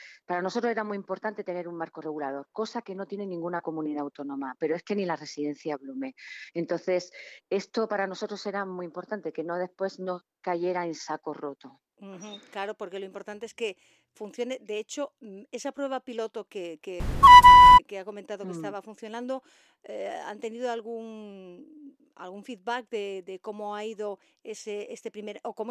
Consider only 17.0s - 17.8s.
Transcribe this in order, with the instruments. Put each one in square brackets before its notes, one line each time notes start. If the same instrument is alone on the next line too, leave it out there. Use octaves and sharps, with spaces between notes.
[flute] C#6
B5
B5